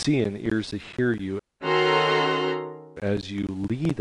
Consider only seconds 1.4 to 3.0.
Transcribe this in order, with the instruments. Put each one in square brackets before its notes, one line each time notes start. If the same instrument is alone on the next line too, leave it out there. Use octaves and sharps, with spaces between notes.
[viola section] D#3 C#4 F#4 A4 A#5 C6